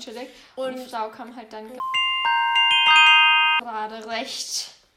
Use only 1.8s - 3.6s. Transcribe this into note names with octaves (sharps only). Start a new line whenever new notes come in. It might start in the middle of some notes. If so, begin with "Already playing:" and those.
Already playing: C6
C7 F7
A#5 G6
C7 F7
D#7 G7
A#5 D#6 G6 C7 F7
D#7 G7
C7 F7